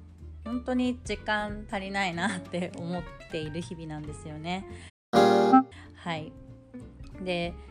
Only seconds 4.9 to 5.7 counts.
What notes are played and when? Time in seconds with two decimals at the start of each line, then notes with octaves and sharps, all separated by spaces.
5.13 A#2 G3 C#4 F4 G#4
5.53 C4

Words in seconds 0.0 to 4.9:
本当に時間足りないなって思っている日々なんですよね。